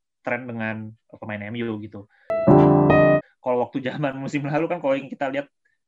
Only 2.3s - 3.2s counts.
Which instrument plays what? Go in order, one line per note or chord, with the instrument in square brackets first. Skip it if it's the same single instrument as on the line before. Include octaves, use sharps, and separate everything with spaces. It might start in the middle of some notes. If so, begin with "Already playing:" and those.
Already playing: [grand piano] E5
[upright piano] F2 D3 G3
[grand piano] D#5